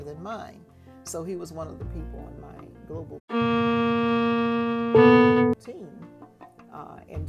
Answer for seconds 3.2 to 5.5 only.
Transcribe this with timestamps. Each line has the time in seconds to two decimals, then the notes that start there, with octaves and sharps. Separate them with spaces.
3.31 A#3
4.94 B3 A4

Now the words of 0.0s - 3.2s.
than mine. So he was one of the people on my global